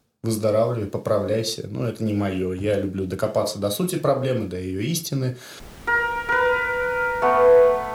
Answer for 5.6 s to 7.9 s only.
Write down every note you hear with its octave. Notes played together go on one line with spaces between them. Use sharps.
A#4
A#4 B4
A3 B3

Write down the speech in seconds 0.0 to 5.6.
выздоравливай, поправляйся. Ну, это не мое. Я люблю докопаться до сути проблемы, до ее истины.